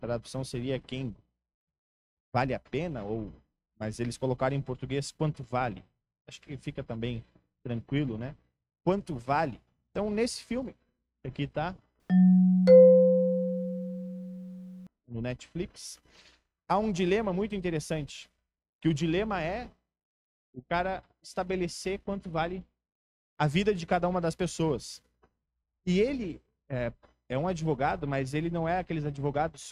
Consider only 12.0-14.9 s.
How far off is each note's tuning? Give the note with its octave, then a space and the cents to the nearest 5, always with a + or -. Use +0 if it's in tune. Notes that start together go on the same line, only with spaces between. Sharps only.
F#3 -10
C5 -30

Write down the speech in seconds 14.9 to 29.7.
no Netflix, há um dilema muito interessante. Que o dilema é o cara estabelecer quanto vale a vida de cada uma das pessoas. E ele é, é um advogado, mas ele não é aqueles advogados